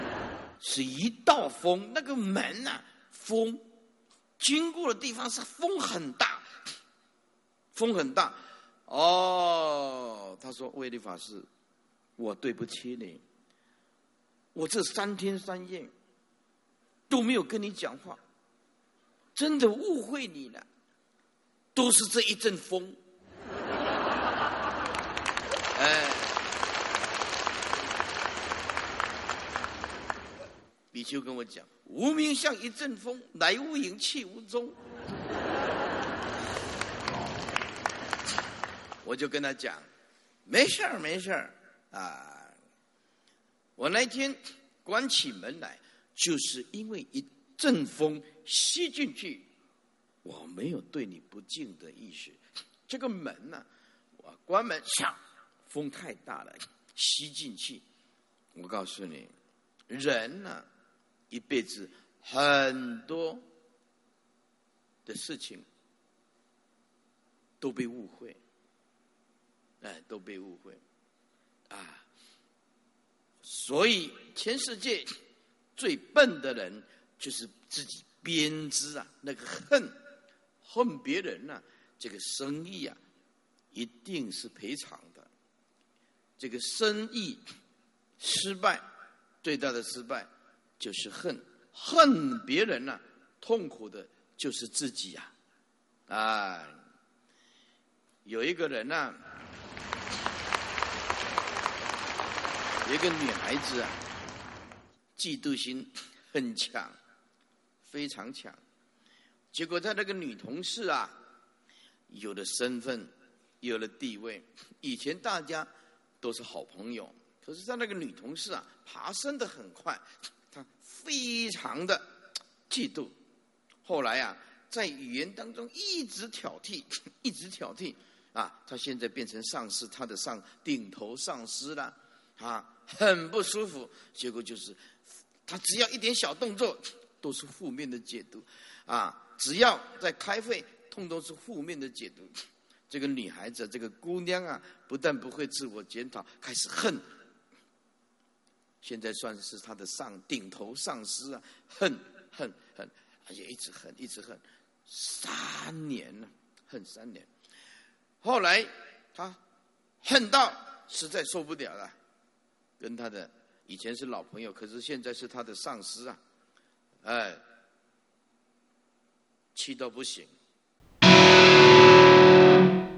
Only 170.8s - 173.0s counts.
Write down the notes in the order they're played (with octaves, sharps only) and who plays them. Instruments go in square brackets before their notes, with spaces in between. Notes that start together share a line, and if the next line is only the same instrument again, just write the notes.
[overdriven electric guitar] F#3 E4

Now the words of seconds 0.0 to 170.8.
是一道风。那个门呐，风经过的地方是风很大，风很大。哦，他说：“威利法师，我对不起你，我这三天三夜都没有跟你讲话，真的误会你了，都是这一阵风。”哎。比丘跟我讲：“无名像一阵风，来无影去无踪。”我就跟他讲：“没事儿，没事儿啊！我那天关起门来，就是因为一阵风吸进去，我没有对你不敬的意思。这个门呢，我关门，响，风太大了，吸进去。我告诉你，人呢。”一辈子很多的事情都被误会，哎，都被误会啊！所以全世界最笨的人就是自己编织啊，那个恨恨别人呢，这个生意啊，一定是赔偿的。这个生意失败，最大的失败。就是恨，恨别人呢，痛苦的就是自己呀！啊，有一个人呢，一个女孩子啊，嫉妒心很强，非常强。结果他那个女同事啊，有了身份，有了地位，以前大家都是好朋友，可是他那个女同事啊，爬升的很快。他非常的嫉妒，后来啊，在语言当中一直挑剔，一直挑剔啊，他现在变成上司，他的上顶头上司了，啊，很不舒服。结果就是，他只要一点小动作，都是负面的解读，啊，只要在开会，通通是负面的解读。这个女孩子，这个姑娘啊，不但不会自我检讨，开始恨。现在算是他的上顶头上司啊，恨恨恨，也一直恨，一直恨，三年了，恨三年。后来他恨到实在受不了了，跟他的以前是老朋友，可是现在是他的上司啊，哎，气到不行。